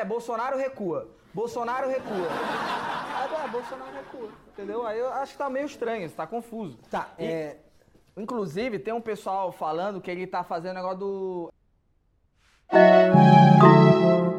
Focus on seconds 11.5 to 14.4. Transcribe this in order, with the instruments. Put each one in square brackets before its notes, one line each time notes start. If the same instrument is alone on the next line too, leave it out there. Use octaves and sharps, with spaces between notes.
[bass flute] F#3 [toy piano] E4 D#5 [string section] F#4 E5
[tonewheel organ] D3 F3 G#3 [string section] G5 G#5
[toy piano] E4 F#4 D#6 [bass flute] A4 [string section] E5
[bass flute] F3